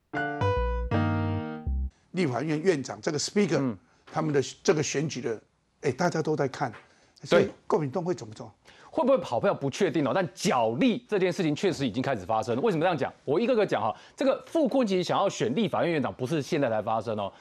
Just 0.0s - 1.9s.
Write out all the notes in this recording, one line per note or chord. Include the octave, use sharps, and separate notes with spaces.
D3 F5 F#6
G2 B4
A#1
G2 D#3 A#3
C2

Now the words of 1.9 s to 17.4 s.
立法院院长这个 speaker 他们的这个选举的，哎，大家都在看，所以郭民东会怎么做？会不会跑票不确定哦，但角力这件事情确实已经开始发生。为什么这样讲？我一个个讲哈。这个傅昆萁想要选立法院院长，不是现在才发生哦。